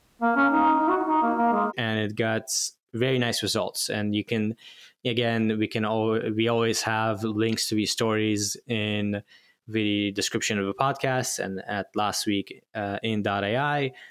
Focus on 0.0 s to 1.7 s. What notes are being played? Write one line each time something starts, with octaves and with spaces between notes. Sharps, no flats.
A#3
C#4
D#4
D#4
F#4
D#4
A#3
A#3
G#3